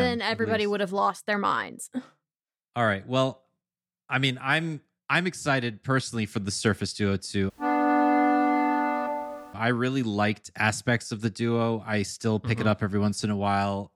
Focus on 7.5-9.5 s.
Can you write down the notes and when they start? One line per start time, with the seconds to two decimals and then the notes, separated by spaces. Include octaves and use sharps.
7.61 B3 D4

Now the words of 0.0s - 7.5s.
then everybody would have lost their minds. All right. Well, I mean, I'm I'm excited personally for the Surface Duo 2.